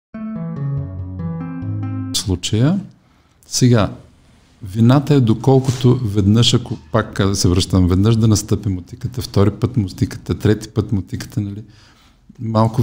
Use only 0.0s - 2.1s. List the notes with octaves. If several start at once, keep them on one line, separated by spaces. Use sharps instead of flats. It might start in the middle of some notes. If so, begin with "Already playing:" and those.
A3
E3
C#3
F#2
F#2
E3
C4
G#2
C4